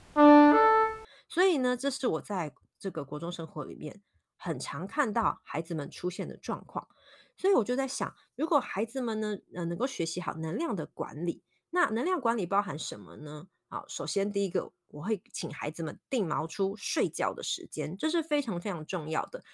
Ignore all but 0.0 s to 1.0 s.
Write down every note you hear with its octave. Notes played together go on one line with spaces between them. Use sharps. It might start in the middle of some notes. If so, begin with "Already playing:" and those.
D4
A4